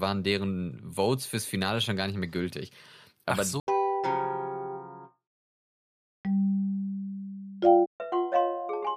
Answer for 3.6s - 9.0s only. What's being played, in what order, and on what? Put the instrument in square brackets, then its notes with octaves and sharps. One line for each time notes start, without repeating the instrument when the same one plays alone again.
[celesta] G4 G5 [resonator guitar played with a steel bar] B4
[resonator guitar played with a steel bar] C#3 F3 F#3
[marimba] G3
F4 D5 F5 G5
[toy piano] B4 E5
F4 F#5 C6 C#6
C#5 D#5 F5 A#5 C6
G#4 A5
G4 G#5 C6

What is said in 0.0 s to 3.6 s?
waren deren Votes fürs Finale schon gar nicht mehr gültig. Aber so.